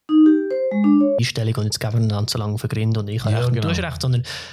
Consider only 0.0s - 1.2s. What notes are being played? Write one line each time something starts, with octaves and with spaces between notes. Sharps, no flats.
D#4
G4
C5
G#3
D4
C#5